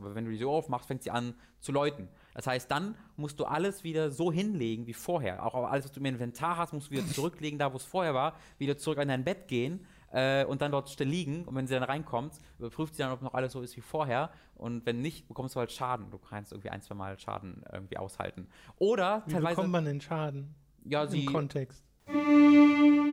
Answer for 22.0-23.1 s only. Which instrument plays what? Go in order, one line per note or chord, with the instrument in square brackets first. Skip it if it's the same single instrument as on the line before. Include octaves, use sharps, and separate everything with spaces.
[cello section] D4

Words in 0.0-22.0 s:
Aber wenn du diese Uhr aufmachst, fängt sie an zu läuten. Das heißt, dann musst du alles wieder so hinlegen wie vorher. Auch alles, was du im Inventar hast, musst du wieder zurücklegen, da wo es vorher war, wieder zurück an dein Bett gehen äh, und dann dort still liegen. Und wenn sie dann reinkommt, überprüft sie dann, ob noch alles so ist wie vorher. Und wenn nicht, bekommst du halt Schaden. Du kannst irgendwie ein, zwei Mal Schaden irgendwie aushalten. Oder Wie teilweise. bekommt man den Schaden ja, sie, im Kontext?